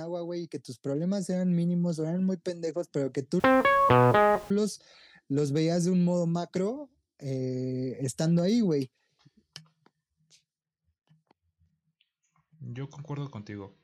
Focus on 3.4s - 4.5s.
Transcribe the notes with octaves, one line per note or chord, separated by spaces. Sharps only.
C4
C#5
B2
G#3